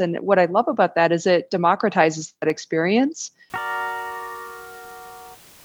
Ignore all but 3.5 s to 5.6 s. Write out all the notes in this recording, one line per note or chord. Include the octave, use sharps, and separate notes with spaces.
F#4 A#4 D5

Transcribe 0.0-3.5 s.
And what I love about that is it democratizes that experience